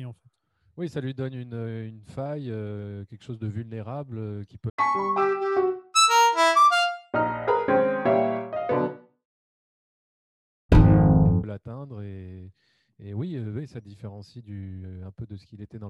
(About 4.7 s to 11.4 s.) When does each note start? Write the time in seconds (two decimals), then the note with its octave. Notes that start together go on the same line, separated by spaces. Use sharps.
4.78 G#5 A5 C#6 B6
4.95 G3 B5
5.16 G4 G5 D6 E6
5.40 G4
5.56 F#4
5.96 E6
6.10 A#4
6.35 E4
6.56 D6
6.72 F5
7.14 A#1 D#4 D#5 A#5 F6
7.47 G#4 A#4 B4 A#5 B5
7.68 D#3 G#3 C4 C#4
8.05 A#2 E3 G3 C#5 E5 F5
8.53 D#5 F5
8.69 B2 D3 F#3 B3
10.72 G#1 F2 D#3